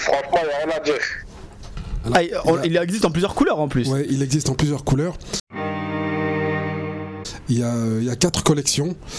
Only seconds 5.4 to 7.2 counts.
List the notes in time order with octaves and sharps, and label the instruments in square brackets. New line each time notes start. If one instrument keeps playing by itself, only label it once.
[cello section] G2 D#3